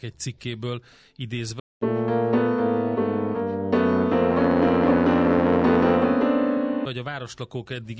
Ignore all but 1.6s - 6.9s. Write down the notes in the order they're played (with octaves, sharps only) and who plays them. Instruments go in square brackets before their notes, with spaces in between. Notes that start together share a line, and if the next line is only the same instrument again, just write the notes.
[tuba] A#2 [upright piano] A3
[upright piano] A#3
A3 B3
[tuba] A2 [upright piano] A#3
[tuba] G#2 [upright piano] A3
[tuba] G2 [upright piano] A#3
[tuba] F#2 [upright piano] A3 B3
[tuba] F2 [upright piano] A#3 C4
[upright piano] B3 C#4
A#3 C4
D4
B3 C#4
C4 D4
A3
A#3
A3 B3
A#3 C4
B3 C#4
C4 D4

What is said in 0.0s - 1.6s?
egy cikkéből idézve,